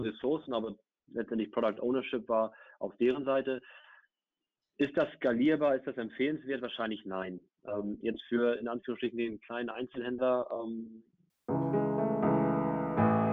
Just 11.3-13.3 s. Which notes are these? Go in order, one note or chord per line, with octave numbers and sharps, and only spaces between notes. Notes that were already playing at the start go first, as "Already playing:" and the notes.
C#2 C#3 E3
G#3
A3
C#2 C#3 E3 A3
A1 A2 E3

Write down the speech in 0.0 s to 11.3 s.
Ressourcen, aber letztendlich Product Ownership war auf deren Seite. Ist das skalierbar? Ist das empfehlenswert? Wahrscheinlich nein. Ähm, jetzt für in Anführungsstrichen den kleinen Einzelhändler, ähm,